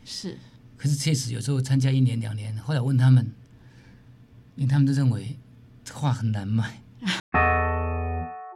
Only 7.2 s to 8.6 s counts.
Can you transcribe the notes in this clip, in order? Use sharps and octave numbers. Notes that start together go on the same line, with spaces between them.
E2 F#4 A4 D#5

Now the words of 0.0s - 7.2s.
是。可是确实有时候参加一年两年，后来问他们，因为他们都认为画很难卖，